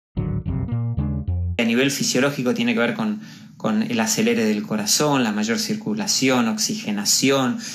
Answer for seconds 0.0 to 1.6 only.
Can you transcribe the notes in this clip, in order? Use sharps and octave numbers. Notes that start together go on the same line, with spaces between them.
D1 G#1 D3 F#3
F#1 B1 F2 C3
A#2 A#3
D#2 C#3 G#3 D4
F2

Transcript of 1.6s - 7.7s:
a nivel fisiológico tiene que ver con, con el acelere del corazón, la mayor circulación, oxigenación,